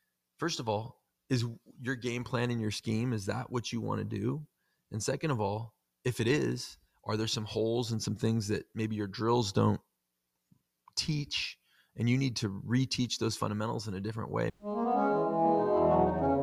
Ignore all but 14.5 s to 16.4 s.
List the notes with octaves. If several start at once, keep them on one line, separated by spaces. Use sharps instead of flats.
G#3
A#3
B3
G#3 C#4
E3
E3
G#3 A#3
B2 D#4
E2 E4
F#3 F#4
E2 D#4
C#3 C#4